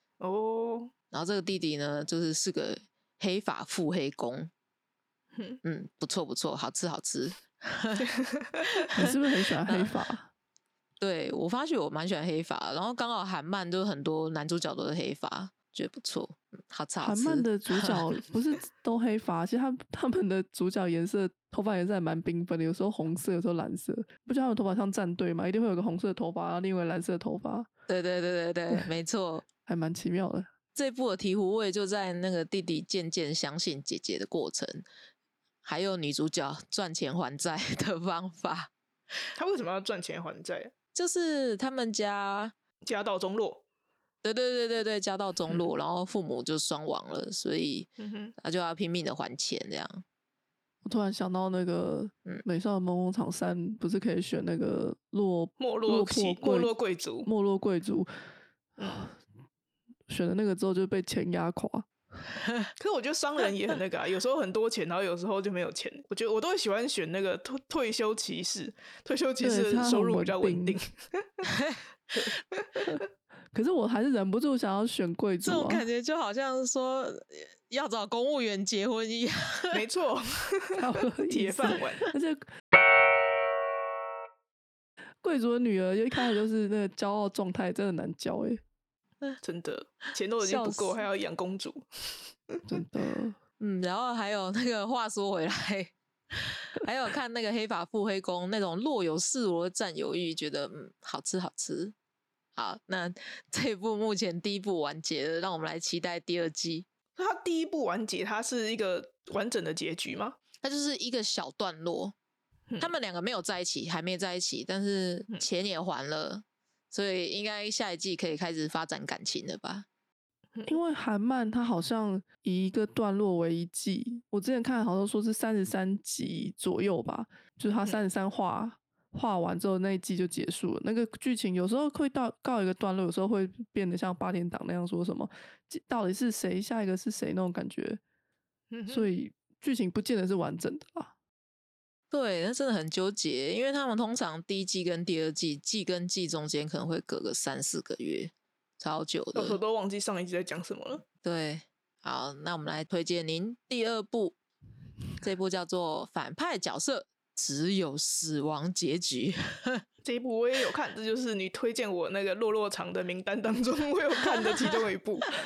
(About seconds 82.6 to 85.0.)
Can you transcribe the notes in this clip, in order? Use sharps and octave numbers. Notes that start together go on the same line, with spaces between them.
A#4 C#5 E5 F#5 G5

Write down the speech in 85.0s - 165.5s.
贵族的女儿一开始就是那个骄傲状态，真的难教哎、真的钱都已经不够，还要养公主。真的。嗯，然后还有那个话说回来，还有看那个黑发腹黑公那种若有似无的占有欲，觉得嗯好吃好吃。好，那这一部目前第一部完结了，让我们来期待第二季。那它第一部完结，它是一个完整的结局吗？它就是一个小段落，嗯他们两个没有在一起，还没在一起，但是钱也还了，所以应该下一季可以开始发展感情了吧？因为韩漫它好像以一个段落为一季，我之前看好像说是三十三集左右吧，就是它三十三话画完之后那一季就结束了。那个剧情有时候会到告一个段落，有时候会变得像八点档那样说什么到底是谁，下一个是谁那种感觉，所 以剧情不见得是完整的啦。对，那真的很纠结，因为他们通常第一季跟第二季季跟季中间可能会隔个三四个月，超久的。都忘记上一集在讲什么了。对，好，那我们来推荐您第二部，这部叫做《反派角色只有死亡结局》。这一部我也有看，这就是你推荐我那个落落场的名单当中， 我有看的其中一部。